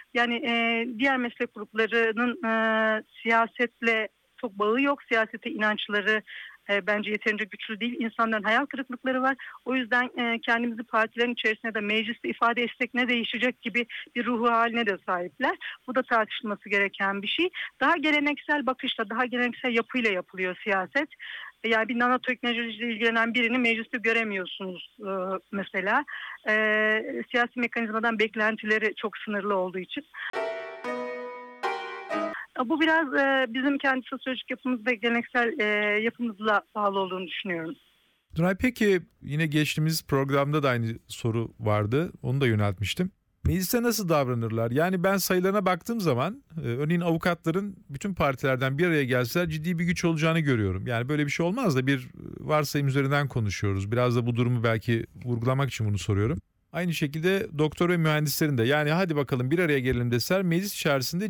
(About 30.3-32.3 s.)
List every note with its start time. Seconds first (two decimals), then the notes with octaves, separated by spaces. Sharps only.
30.33 F#4 G4 A4 A#4 E5
30.84 B3 D#5
31.63 F#4 G4 A#4 G5 G#5 C6
32.09 G#3 D#4 E4 D#5 E5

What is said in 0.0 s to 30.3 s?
Yani e, diğer meslek gruplarının e, siyasetle çok bağı yok. Siyasete inançları e, bence yeterince güçlü değil. İnsanların hayal kırıklıkları var. O yüzden e, kendimizi partilerin içerisinde de mecliste ifade etsek ne değişecek gibi bir ruhu haline de sahipler. Bu da tartışılması gereken bir şey. Daha geleneksel bakışla, daha geleneksel yapıyla yapılıyor siyaset. E, yani bir nanoteknolojiyle ilgilenen birini mecliste göremiyorsunuz e, mesela. E, siyasi mekanizmadan beklentileri çok sınırlı olduğu için.